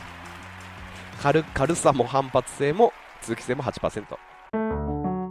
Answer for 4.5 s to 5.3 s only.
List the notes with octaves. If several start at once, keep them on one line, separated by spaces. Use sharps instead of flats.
A3
D2
D3
F#3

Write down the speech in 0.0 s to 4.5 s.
軽軽さも反発性も通気性も8%